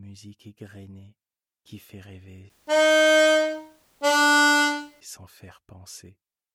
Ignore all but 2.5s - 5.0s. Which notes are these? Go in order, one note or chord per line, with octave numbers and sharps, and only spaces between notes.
D#4
D4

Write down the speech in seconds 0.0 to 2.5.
musique égrenée qui fait rêver